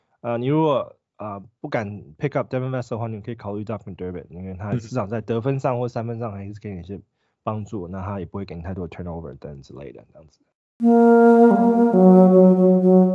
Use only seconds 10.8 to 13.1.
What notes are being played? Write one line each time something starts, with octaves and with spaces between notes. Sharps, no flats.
A#3
G3
A#3
F#3
F#3
F#3
F#3